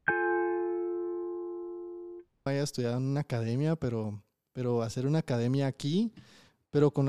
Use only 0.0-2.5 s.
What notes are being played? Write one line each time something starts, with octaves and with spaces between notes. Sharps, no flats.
F4 A4 G#5 G6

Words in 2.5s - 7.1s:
haya estudiado en una academia, pero, pero hacer una academia aquí, pero con